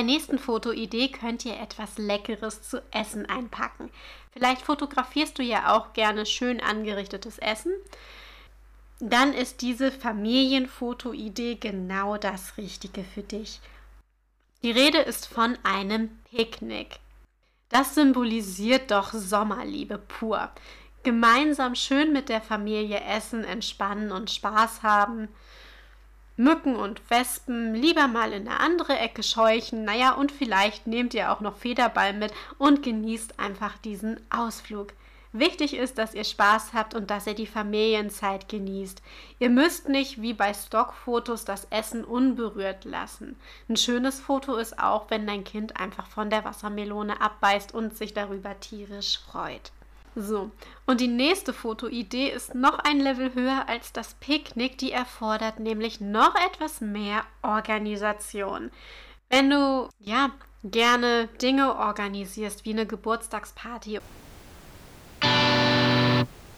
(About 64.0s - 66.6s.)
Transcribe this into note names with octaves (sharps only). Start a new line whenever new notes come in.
B2 D4